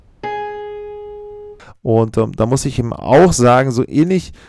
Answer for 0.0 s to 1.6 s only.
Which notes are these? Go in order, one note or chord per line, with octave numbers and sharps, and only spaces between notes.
G#4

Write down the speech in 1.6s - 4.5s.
Und ähm, da muss ich ihm auch sagen, so ähnlich